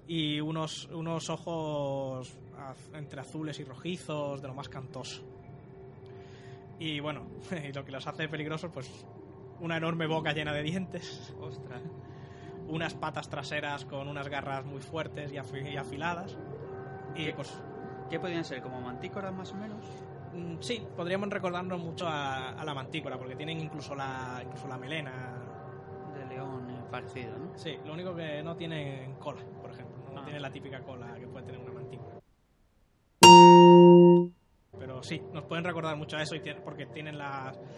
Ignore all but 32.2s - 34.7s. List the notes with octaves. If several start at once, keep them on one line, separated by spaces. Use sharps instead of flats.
F3 A#5